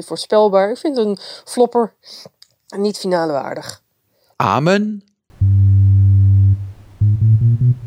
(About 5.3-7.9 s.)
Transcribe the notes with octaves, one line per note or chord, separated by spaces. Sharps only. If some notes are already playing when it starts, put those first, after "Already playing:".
G2
G#2
A2
A#2
B2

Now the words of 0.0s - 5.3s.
het voorspelbaar. Ik vind het een flopper. Niet finale waardig. Amen